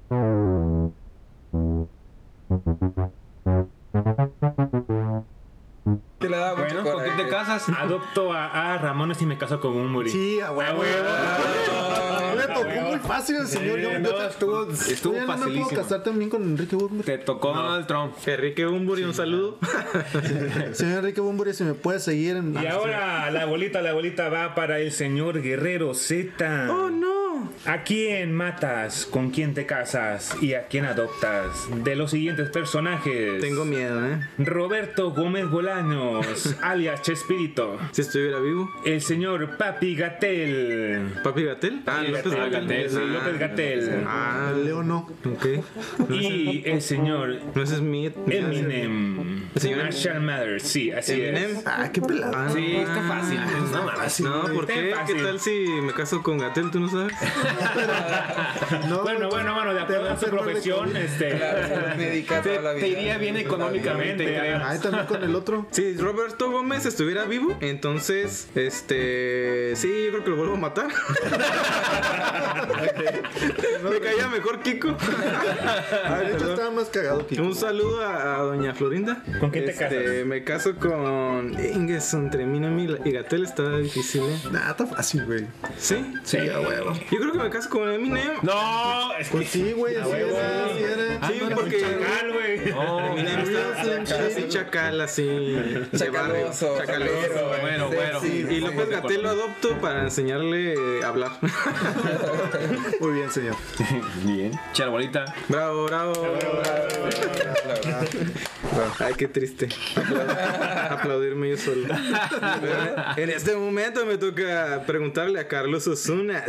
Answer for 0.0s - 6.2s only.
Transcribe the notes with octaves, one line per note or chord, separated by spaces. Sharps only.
B2
A2
G#2
F#2
E2
E2
F#2
E2
F#2
F#2
F#2
G#2
A2
C#3
D3
C#3
B2
A2
G#2